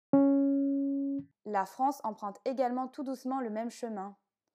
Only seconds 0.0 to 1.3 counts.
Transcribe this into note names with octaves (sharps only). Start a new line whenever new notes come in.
C#4